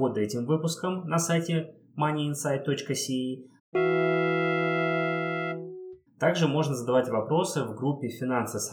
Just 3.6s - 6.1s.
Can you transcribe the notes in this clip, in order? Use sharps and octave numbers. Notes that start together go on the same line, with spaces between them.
E3 F#4 E5 F5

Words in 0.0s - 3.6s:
под этим выпуском на сайте moneyinsight.ca.